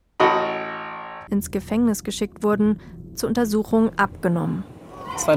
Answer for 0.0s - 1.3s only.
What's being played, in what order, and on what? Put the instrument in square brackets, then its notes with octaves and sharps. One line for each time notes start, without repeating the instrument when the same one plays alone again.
[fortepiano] A1 F#4 D#5 B5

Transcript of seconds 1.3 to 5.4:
ins Gefängnis geschickt wurden, zur Untersuchung abgenommen. Zwei